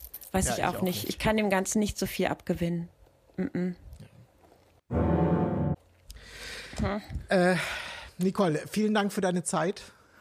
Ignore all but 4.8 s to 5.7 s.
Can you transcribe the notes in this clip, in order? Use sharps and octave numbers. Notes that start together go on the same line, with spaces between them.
E2 G#2 D3 F3 F#3